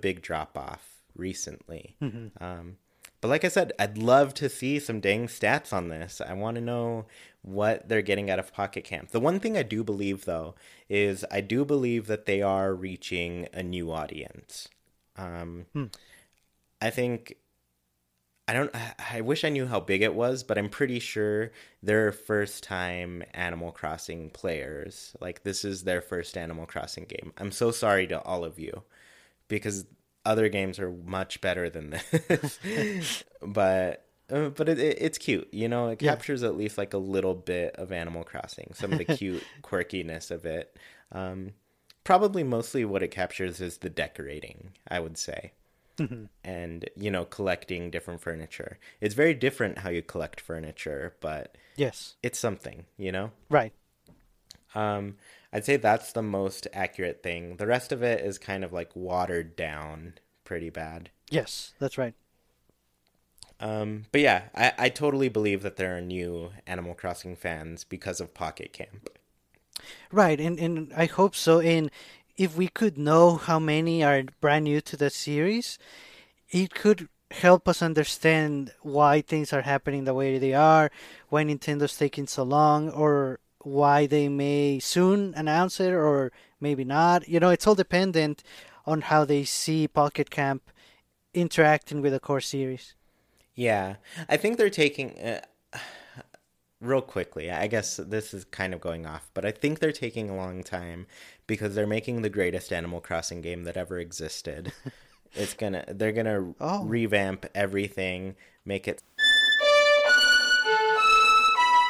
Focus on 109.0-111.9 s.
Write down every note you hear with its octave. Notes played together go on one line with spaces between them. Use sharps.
A6
D5
F#6
A4
E6
B5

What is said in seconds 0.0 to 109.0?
big drop off recently. Um, but like I said, I'd love to see some dang stats on this. I want to know what they're getting out of Pocket Camp. The one thing I do believe, though, is I do believe that they are reaching a new audience. Um, I think I don't. I- I wish I knew how big it was, but I'm pretty sure they're first time Animal Crossing players. Like this is their first Animal Crossing game. I'm so sorry to all of you because other games are much better than this. but uh, but it, it, it's cute, you know. It Yeah. captures at least like a little bit of Animal Crossing, some of the cute quirkiness of it. Um, probably mostly what it captures is the decorating. I would say and you know collecting different furniture it's very different how you collect furniture but Yes. it's something you know Right. um i'd say that's the most accurate thing the rest of it is kind of like watered down pretty bad Yes, that's right. um but yeah i i totally believe that there are new animal crossing fans because of pocket camp Right, and, and I hope so. And if we could know how many are brand new to the series, it could help us understand why things are happening the way they are, why Nintendo's taking so long, or why they may soon announce it or maybe not. You know, it's all dependent on how they see Pocket Camp interacting with the core series. Yeah, I think they're taking. Uh, real quickly, I guess this is kind of going off, but I think they're taking a long time because they're making the greatest Animal Crossing game that ever existed. it's gonna, they're gonna Oh. revamp everything, make it